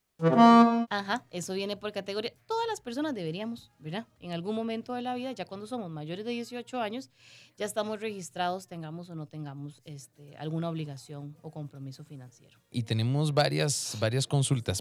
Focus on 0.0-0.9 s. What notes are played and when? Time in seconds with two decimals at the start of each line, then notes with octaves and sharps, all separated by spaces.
0.22 E3
0.29 C3
0.35 A#3